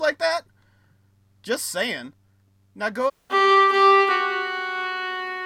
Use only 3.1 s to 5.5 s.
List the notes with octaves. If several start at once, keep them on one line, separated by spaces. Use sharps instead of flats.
G4
G4
F#4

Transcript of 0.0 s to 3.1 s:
like that? Just saying. Now go